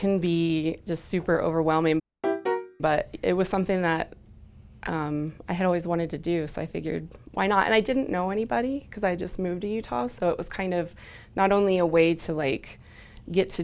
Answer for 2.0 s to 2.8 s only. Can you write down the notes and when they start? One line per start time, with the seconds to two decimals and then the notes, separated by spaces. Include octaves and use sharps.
2.24 E4 G4
2.45 F#4 A#4